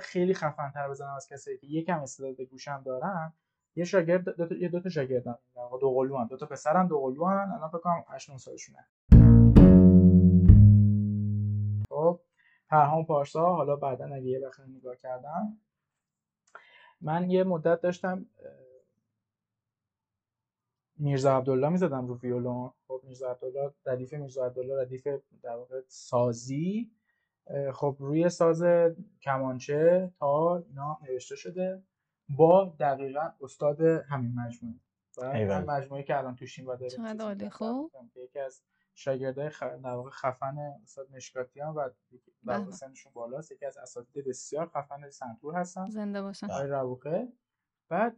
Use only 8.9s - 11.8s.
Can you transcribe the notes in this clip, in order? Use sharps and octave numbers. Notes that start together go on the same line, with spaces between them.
A#1
F#2 F3
G#2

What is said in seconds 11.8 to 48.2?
خب پرهام پارسا حالا بعدا اگه یه وقت نگاه کردم. من یه مدت داشتم میرزا عبدالله می‌زدم رو ویولون. خب میرزا عبدالله ردیف میرزا عبدالله ردیف در واقع سازی. خب روی ساز کمانچه تا اینا نوشته شده. با دقیقا استاد همین مجموعه. و مجموعه که الان توشیم و داریم چقدر عالی خوب یکی از شاگردای خ... در واقع خفن استاد مشکاتیان و در بله. سنشون بالاست. یکی از اساتید بسیار خفن سنتور هستن. زنده باشن. آقای روقه بعد